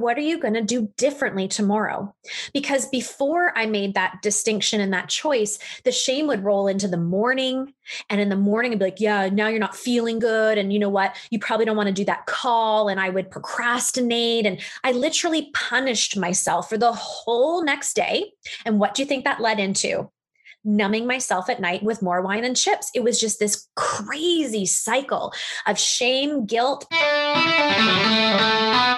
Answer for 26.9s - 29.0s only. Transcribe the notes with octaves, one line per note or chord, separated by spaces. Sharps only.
E4
D4
E4
E4
D4
G3
A3
F#3
G3
A3
G3
A3
B3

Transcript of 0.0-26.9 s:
what are you going to do differently tomorrow? Because before I made that distinction and that choice, the shame would roll into the morning. And in the morning, I'd be like, Yeah, now you're not feeling good. And you know what? You probably don't want to do that call. And I would procrastinate. And I literally punished myself for the whole next day. And what do you think that led into? Numbing myself at night with more wine and chips. It was just this crazy cycle of shame, guilt,